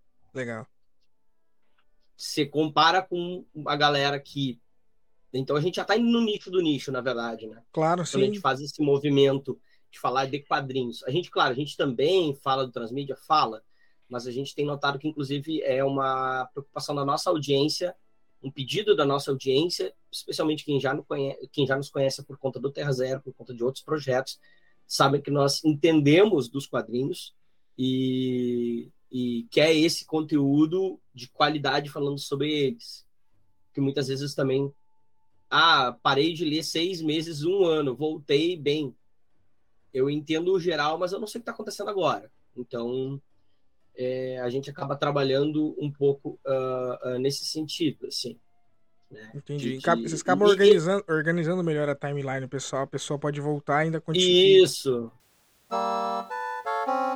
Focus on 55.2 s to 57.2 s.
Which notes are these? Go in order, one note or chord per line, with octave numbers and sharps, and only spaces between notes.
G3 A#3 E6
B4 A5
A4 C#5 F5
C4 C#4